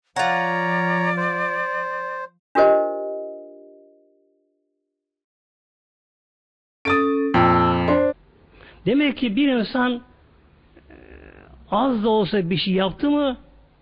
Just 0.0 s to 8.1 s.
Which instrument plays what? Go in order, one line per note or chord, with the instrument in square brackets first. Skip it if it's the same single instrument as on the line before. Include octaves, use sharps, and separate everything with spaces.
[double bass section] F3 [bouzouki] F4 F#5 [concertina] C#5 A#5 [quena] D5
[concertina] C5
[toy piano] D4 F4 G4 A#4 C5 D#5
[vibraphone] C#4 A4 [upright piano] D#6 A6 D7
[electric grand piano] F2 [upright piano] A#2 G5 [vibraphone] A5 E6
[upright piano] D4 C6 [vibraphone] C5